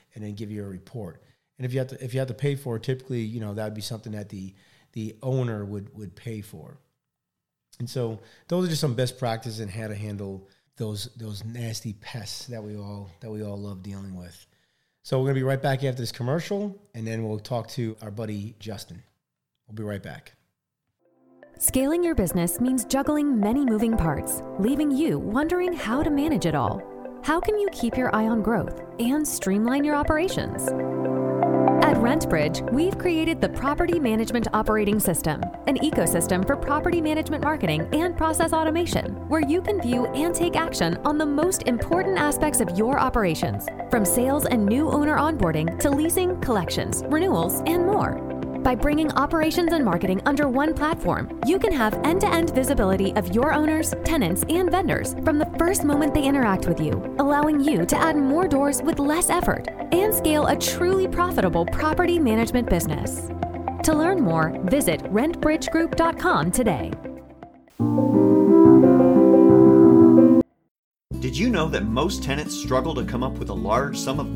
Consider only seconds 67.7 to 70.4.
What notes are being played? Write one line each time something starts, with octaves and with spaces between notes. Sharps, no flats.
A#2 D4
C4
G3 D#4
G3
G3 E4
C2
C4 F4
C4
G3 E4
C4
C2
G3
B2
B2
C4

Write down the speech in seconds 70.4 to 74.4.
Did you know that most tenants struggle to come up with a large sum of